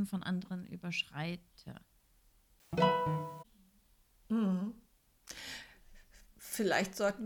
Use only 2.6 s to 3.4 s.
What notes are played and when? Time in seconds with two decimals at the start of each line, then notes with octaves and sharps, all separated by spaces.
2.73 E3
2.77 D#3 F#3 B4 E5 B5
3.06 D#3